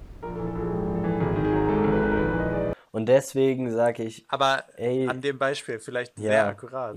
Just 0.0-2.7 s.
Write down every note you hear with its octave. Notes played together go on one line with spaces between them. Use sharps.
A#1 A#4
A4
E3
A4
A#1 G#4
G#2 G4
A#1
A4
E3
G#1 G#4
D#3
G#4
F#3
G#2 A4
G#1
B4
D#3
A#4
A#1 B4
E3
D#5
G#3 D5